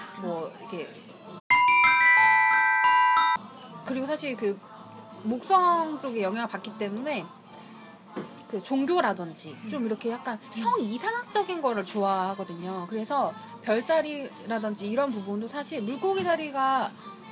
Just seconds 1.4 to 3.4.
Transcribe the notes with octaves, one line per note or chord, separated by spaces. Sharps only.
B5 C7
D7
E6 G6 C7
B6
A5
E6 G6
B5
E6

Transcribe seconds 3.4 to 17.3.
그리고 사실 그 목성 쪽에 영향을 받기 때문에 그 종교라든지 좀 이렇게 약간 형이상학적인 거를 좋아하거든요. 그래서 별자리라든지 이런 부분도 사실 물고기 자리가